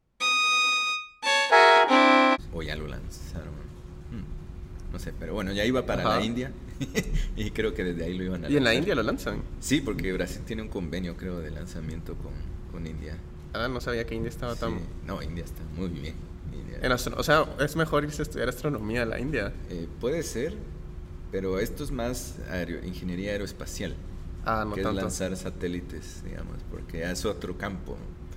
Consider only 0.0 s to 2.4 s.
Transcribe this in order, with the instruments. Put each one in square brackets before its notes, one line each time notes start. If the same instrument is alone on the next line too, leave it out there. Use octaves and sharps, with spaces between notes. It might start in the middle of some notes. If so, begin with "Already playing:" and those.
[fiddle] D#6
C#5 A5
[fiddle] F#4 G#4 [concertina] A#4 E5 G#5
[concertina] C4 [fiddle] D4 E4